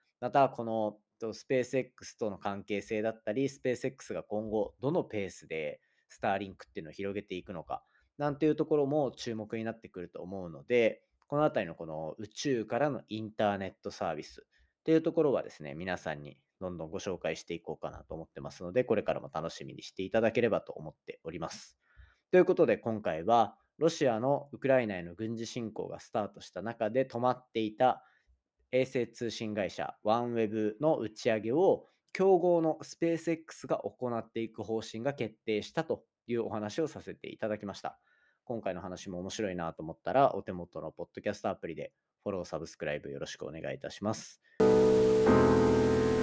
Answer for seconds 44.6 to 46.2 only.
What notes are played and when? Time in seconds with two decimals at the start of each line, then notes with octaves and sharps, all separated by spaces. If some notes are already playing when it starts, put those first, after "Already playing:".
Already playing: B2 G3 B3 D#4 A4
45.26 E2 B2 G#3 C4 D#4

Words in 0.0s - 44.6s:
またこのスペース X との関係性だったり、スペース X が今後どのペースでスターリンクっていうのを広げていくのか、なんていうところも注目になってくると思うので、このあたりのこの宇宙からのインターネットサービスっていうところはですね、皆さんにどんどんご紹介していこうかなと思ってますので、これからも楽しみにしていただければと思っております。ということで今回は、ロシアのウクライナへの軍事侵攻がスタートした中で止まっていた 衛星通信会社ワンウェブの打ち上げを競合のスペース X が行っていく方針が決定したというお話をさせていただきました。今回の話も面白いなと思ったら、お手元のポッドキャストアプリでフォロー、サブスクライブよろしくお願いいたします。